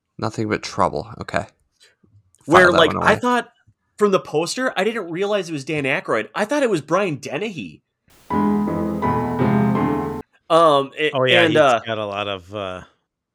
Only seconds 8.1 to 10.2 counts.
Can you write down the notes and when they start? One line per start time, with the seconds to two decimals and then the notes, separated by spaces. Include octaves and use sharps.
8.30 E2 D3 G#3 B5
8.67 F2 E3 G#3
9.02 E2 B2 A3 B5
9.38 E2 C3 F3 G#3
9.75 E2 D3 A3 C6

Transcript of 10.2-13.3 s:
Um, a- Oh yeah, and he's uh, got a lot of uh